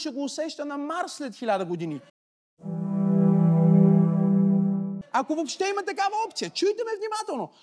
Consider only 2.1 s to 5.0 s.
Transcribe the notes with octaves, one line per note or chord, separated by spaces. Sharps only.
E3 G3